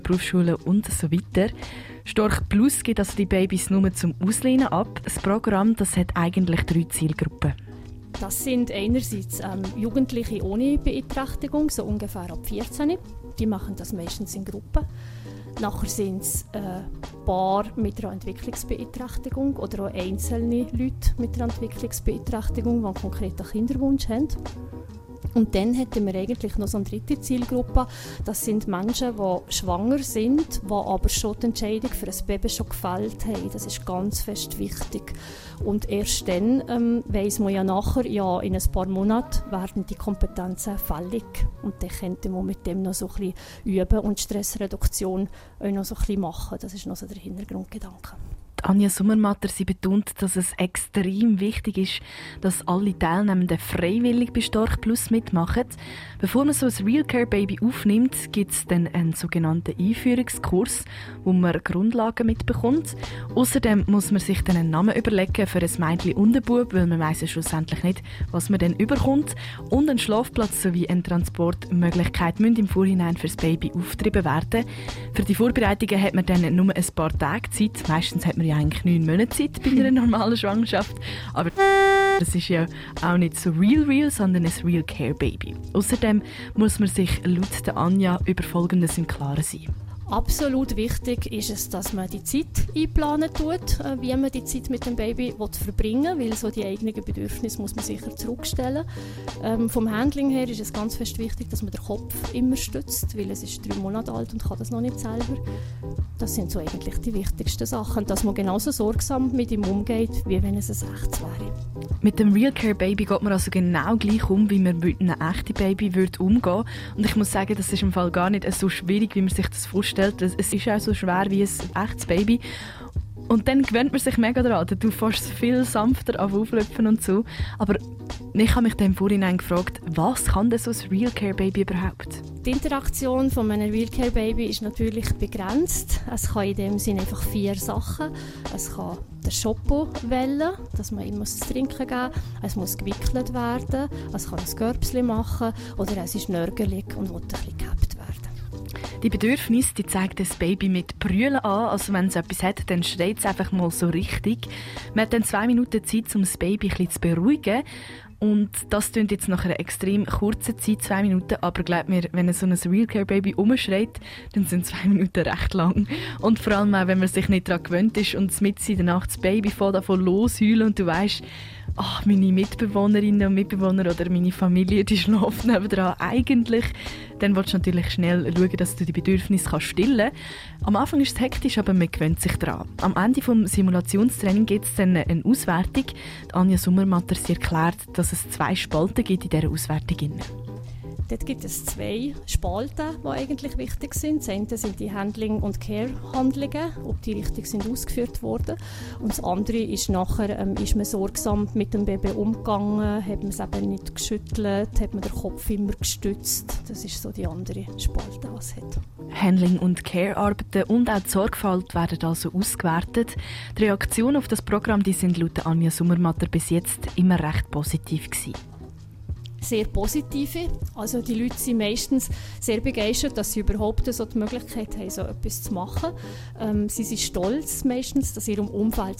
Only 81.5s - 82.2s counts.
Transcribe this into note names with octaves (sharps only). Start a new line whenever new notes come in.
G4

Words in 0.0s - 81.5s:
Berufsschulen und so weiter. Storch Plus geht also die Babys nur zum Auslehnen ab. Das Programm das hat eigentlich drei Zielgruppen. Das sind einerseits ähm, Jugendliche ohne Beeinträchtigung, so ungefähr ab 14. Die machen das meistens in Gruppen. Nachher sind es äh, Paar mit einer Entwicklungsbeeinträchtigung oder auch einzelne Leute mit einer Entwicklungsbeeinträchtigung, die einen konkreten Kinderwunsch haben. Und dann hätten wir eigentlich noch so eine dritte Zielgruppe. Das sind Menschen, die schwanger sind, die aber schon die Entscheidung für ein Baby schon gefällt haben. Das ist ganz fest wichtig. Und erst dann ähm, weiss man ja nachher, ja, in ein paar Monaten werden die Kompetenzen fällig. Und dann könnte man mit dem noch so ein bisschen üben und Stressreduktion auch noch so ein bisschen machen. Das ist noch so der Hintergrundgedanke. Anja Sommermatter, sie betont, dass es extrem wichtig ist, dass alle Teilnehmenden freiwillig bei Storch Plus mitmachen. Bevor man so ein Real Care Baby aufnimmt, gibt es dann einen sogenannten Einführungskurs, wo man Grundlagen mitbekommt. Außerdem muss man sich dann einen Namen überlegen für ein Mädchen und einen Bub, weil man weiß ja schlussendlich nicht, was man dann überkommt. Und ein Schlafplatz sowie eine Transportmöglichkeit müssen im Vorhinein fürs Baby auftrieben werden. Für die Vorbereitungen hat man dann nur ein paar Tage Zeit. Meistens hat man ja ja eigentlich neun Monate Zeit bei einer normalen Schwangerschaft. Aber